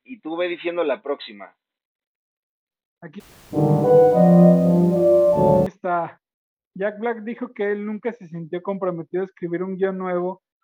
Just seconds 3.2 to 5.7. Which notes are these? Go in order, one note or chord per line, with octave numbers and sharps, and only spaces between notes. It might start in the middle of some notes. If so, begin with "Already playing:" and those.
C#2 G2 A#2 D3 D#3
B4 F#5
F3 C4 F4 D5 D#5
G2 F3
F4 D5
G#1 D2 A#2 F#3 C#5 A5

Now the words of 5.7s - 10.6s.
está. Jack Black dijo que él nunca se sintió comprometido a escribir un guion nuevo